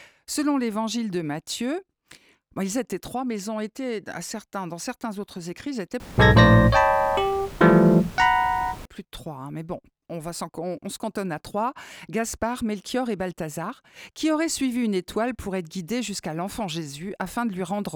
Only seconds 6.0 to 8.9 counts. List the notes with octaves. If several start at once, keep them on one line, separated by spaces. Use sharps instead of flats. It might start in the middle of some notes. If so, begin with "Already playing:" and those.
B1 G#2 G#3 A4 G#6 A#6
A#1 A2 C5 D5 A#6
C#5 D#5 G5 A5 B5
G4
E3 F3 G3 A3
F#5 A#5 B5